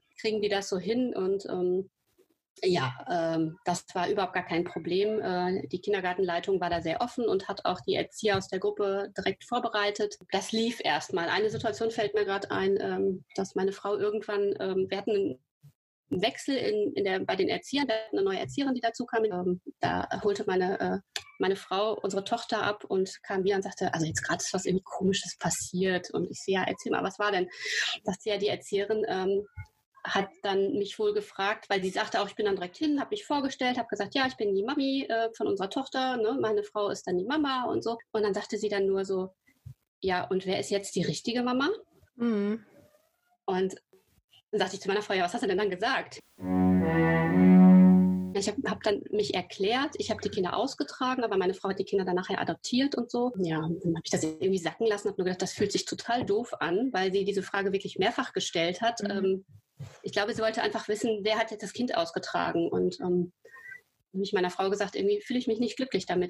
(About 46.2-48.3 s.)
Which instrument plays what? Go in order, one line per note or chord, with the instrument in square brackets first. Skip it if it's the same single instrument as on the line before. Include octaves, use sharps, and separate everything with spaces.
[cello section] F#2 F#3
E2 E3
F#2 F#3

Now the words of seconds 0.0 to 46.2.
Kriegen die das so hin und ähm, ja, ähm, das war überhaupt gar kein Problem. Äh, die Kindergartenleitung war da sehr offen und hat auch die Erzieher aus der Gruppe direkt vorbereitet. Das lief erstmal. Eine Situation fällt mir gerade ein, ähm, dass meine Frau irgendwann, ähm, wir hatten einen Wechsel in, in der, bei den Erziehern, da eine neue Erzieherin, die dazu kam. Ähm, da holte meine, äh, meine Frau unsere Tochter ab und kam wieder und sagte, also jetzt gerade ist was irgendwie Komisches passiert. Und ich sehe, ja, erzähl mal, was war denn? Sagte ja die Erzieherin, ähm, hat dann mich wohl gefragt, weil sie sagte auch, ich bin dann direkt hin, habe mich vorgestellt, habe gesagt, ja, ich bin die Mami äh, von unserer Tochter, ne? meine Frau ist dann die Mama und so. Und dann sagte sie dann nur so, ja, und wer ist jetzt die richtige Mama? Mhm. Und dann sagte ich zu meiner Frau, ja, was hast du denn dann gesagt?